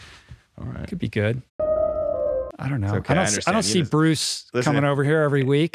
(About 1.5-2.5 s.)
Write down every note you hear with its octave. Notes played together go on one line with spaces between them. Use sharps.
D#5
E5
D#5
D5
C5
C5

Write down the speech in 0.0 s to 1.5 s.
all right. Could be good.